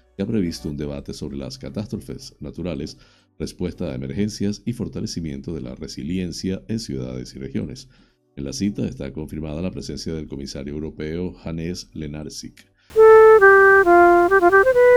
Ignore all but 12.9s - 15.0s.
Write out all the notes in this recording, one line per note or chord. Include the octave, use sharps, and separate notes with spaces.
A4
G4
F4
G4
F4
G4
C5
B4